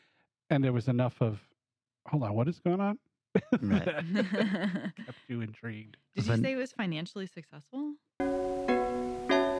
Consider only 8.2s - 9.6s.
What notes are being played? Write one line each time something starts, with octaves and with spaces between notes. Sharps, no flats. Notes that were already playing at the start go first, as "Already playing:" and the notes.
Already playing: C#4 F#4 C#5 F#5
B3 F#4 B4 F#5
C#4 F#4 C#5 E5 A5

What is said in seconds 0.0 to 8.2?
and there was enough of, hold on, what is going on? Right. That kept you intrigued. Did you say it was financially successful?